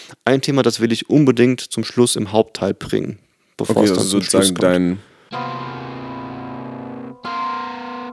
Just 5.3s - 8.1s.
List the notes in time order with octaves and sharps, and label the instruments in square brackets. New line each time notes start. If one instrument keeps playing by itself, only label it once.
[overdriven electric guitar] C3 A#3 [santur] B3 C5 F5
[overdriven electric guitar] B3 A#4 [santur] F5 C6 D#6